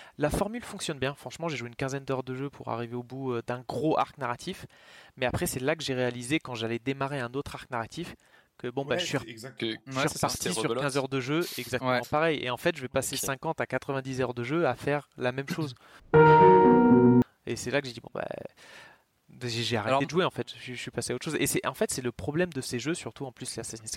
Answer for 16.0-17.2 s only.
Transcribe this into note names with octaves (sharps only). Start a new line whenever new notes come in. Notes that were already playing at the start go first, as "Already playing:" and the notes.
D#3 A#4
F#3
B3
B2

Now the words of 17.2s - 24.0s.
Et c'est là que j'ai dit, bon, bah, j'ai arrêté Alors- de jouer en fait. Je, je suis passé à autre chose. Et c'est en fait, c'est le problème de ces jeux, surtout en plus les Assassin's